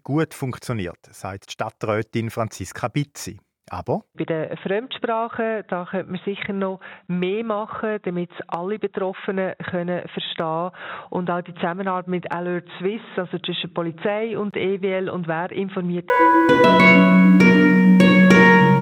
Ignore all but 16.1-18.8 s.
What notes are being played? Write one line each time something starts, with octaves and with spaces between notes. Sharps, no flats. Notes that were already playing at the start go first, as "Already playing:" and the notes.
Already playing: B4 C#5
E4
E4
C#4 B4
F#3 E5
F#3 C#5
C#4
F#3
D4
B3 A#4
D4
F#3
F#3
D4 C#5
F#3
G3 A#4
G3
C#3